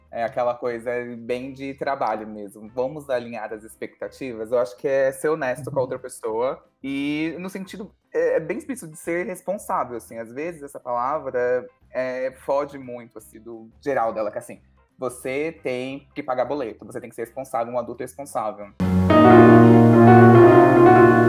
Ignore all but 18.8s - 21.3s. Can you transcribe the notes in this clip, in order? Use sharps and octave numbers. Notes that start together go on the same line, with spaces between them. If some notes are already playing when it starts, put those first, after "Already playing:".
Already playing: F#2
A#2 D#4
F#4
F4
A#2 F4
F#4
F#4
C3 F4
D#4
F4
A#2 F4
F#4
F4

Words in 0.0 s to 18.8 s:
É aquela coisa bem de trabalho mesmo. Vamos alinhar as expectativas. Eu acho que é ser honesto uhum. com a outra pessoa. E no sentido. É, é bem explícito de ser responsável, assim. Às vezes essa palavra é, foge muito, assim, do geral dela, que assim você tem que pagar boleto, você tem que ser responsável, um adulto responsável.